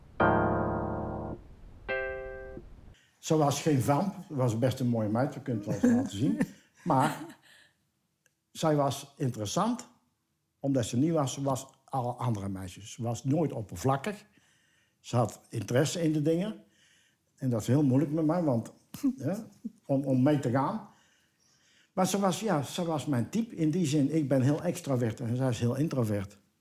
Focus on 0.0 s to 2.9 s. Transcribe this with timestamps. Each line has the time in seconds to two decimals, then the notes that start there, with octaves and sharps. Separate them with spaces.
0.20 D#2 A2 D#3 F3 G#3 G5
1.89 G4 C5 E5